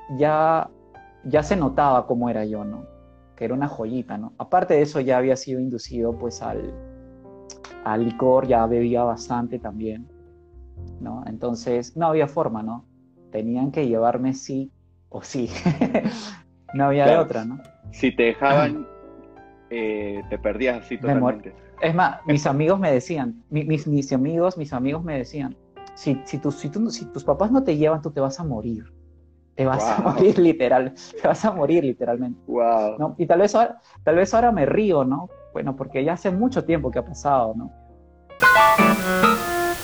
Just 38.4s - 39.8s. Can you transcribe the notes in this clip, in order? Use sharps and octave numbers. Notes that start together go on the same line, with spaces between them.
B4 C6 F#6
E5 A5 C#6 D6
E3 F#3 G3 A3 D5
F#3
A3 A#4 D#6 E6
F4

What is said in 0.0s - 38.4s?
ya, ya se notaba cómo era yo, ¿no? Que era una joyita, ¿no? Aparte de eso, ya había sido inducido pues al, al licor, ya bebía bastante también, ¿no? Entonces, no había forma, ¿no? Tenían que llevarme sí o sí. no había de otra, ¿no? Si te dejaban, eh, te perdías así totalmente. Es más, mis amigos me decían, mis, mis amigos, mis amigos me decían, si, si, si, si tus papás no te llevan, tú te vas a morir. Te vas a morir literal, te vas a morir literalmente. Wow. ¿no? Y tal vez, ahora, tal vez ahora me río, ¿no? Bueno, porque ya hace mucho tiempo que ha pasado, ¿no?